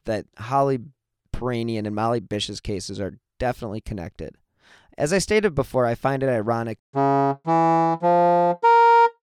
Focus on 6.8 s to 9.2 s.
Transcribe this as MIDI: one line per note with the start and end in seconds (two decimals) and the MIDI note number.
6.96 7.31 49
7.47 7.94 52
8.02 8.51 53
8.64 9.05 70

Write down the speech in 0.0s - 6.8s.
that Holly Piirainen and Molly Bish's cases are definitely connected. As I stated before, I find it ironic